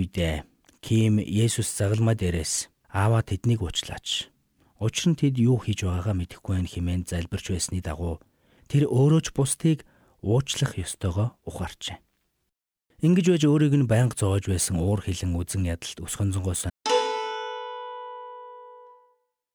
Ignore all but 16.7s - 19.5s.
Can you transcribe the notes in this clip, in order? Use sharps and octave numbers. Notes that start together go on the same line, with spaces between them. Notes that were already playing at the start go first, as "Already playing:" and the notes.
A4 B4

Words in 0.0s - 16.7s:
үедээ Ким Есүс загалмаа дээрээс ааваа тэднийг уучлаач. Учир нь тэд юу хийж байгаагаа мэдэхгүй байх хэмээн залбирч байсны дагуу тэр өөрөө ч бусдыг уучлах ёстойгоо ухаарчээ. Ингэж байж өөрийг нь байнга зоож байсан уур хилэн үзэн ядалт өсгөнзөнгөөс